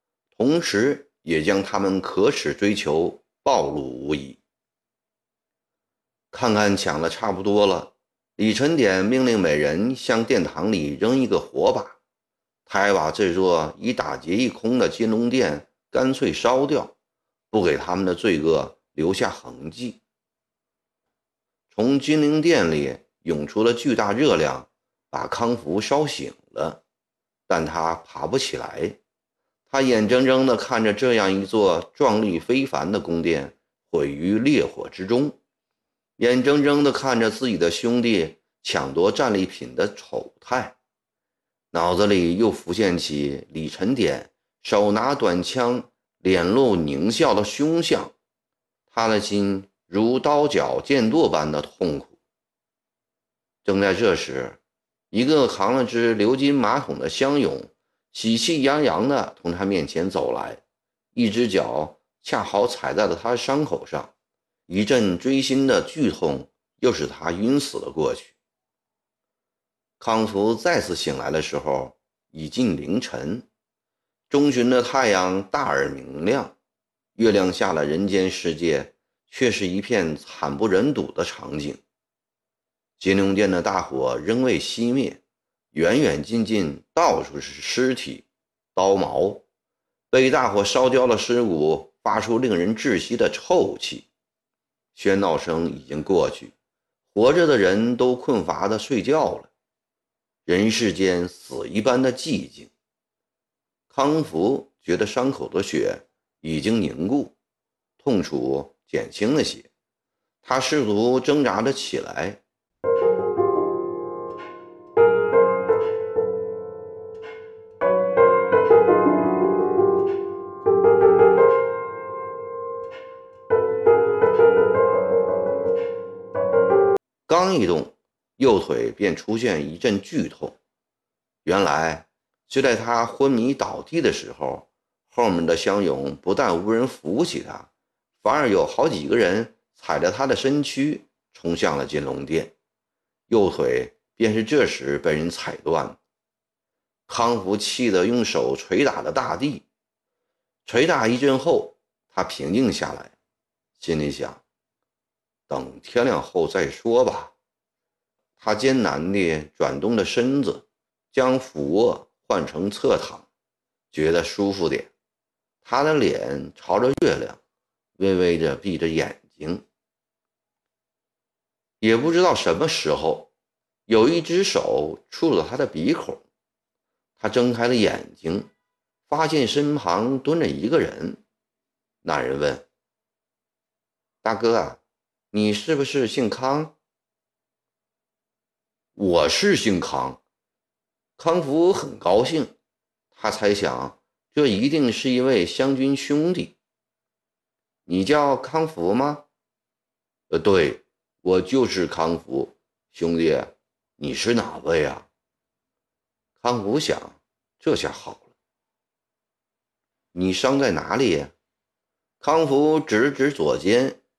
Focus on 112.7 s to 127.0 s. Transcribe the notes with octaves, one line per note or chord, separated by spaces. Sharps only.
A#4 C5
G#4 A#4
F#4 G#4
F4 G4
D#4 F4
G#4 A#4
A#4 C5
A4 B4
A4 B4
B4 C#5
A#4 C5
A4 B4
G#4 A#4
D#4 F4
D4 E4
E4 F#4
F4 G4
F#4 G#4
F4 G4
G4 A4
G#4 A#4
G4 A4
G#4 A#4
A#4 C5
A4 B4
G#4 A#4
A4 B4
G#4 A#4
A4 B4
A#4 C5
B4 C#5
A#4 C5
B4 C#5
B4 C#5
A#4 C5
B4 C#5
A#4 C5
G4 A4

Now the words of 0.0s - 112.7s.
同时也将他们可耻追求暴露无遗。看看抢的差不多了，李晨典命令每人向殿堂里扔一个火把，他还把这座已打劫一空的金龙殿干脆烧掉，不给他们的罪恶留下痕迹。从金陵殿里涌出了巨大热量。把康福烧醒了，但他爬不起来。他眼睁睁地看着这样一座壮丽非凡的宫殿毁于烈火之中，眼睁睁地看着自己的兄弟抢夺战利品的丑态，脑子里又浮现起李晨典手拿短枪、脸露狞笑的凶相，他的心如刀绞剑剁般的痛苦。正在这时，一个扛了只鎏金马桶的乡勇，喜气洋洋地从他面前走来，一只脚恰好踩在了他伤口上，一阵锥心的剧痛又使他晕死了过去。康福再次醒来的时候，已近凌晨，中旬的太阳大而明亮，月亮下了人间世界却是一片惨不忍睹的场景。金龙殿的大火仍未熄灭，远远近近到处是尸体、刀矛，被大火烧焦的尸骨发出令人窒息的臭气。喧闹声已经过去，活着的人都困乏地睡觉了，人世间死一般的寂静。康福觉得伤口的血已经凝固，痛楚减轻了些，他试图挣扎着起来。